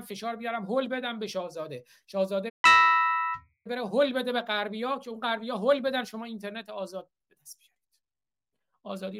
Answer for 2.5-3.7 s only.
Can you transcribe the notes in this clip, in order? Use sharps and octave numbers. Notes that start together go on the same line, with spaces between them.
B5 E6 A#6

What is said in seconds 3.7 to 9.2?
بره هول بده به غربیا که اون غربیا هول بدن شما اینترنت آزاد به دست بیارید. آزادی